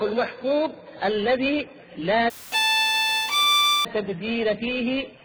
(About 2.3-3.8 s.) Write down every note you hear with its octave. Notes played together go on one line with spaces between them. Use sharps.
A5
D6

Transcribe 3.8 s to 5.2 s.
تبديل فيه